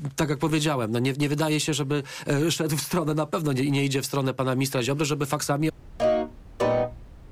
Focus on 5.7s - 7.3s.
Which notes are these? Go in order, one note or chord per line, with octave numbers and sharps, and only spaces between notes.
A#3 D#4 F#4
A#2 G3 B3 D#4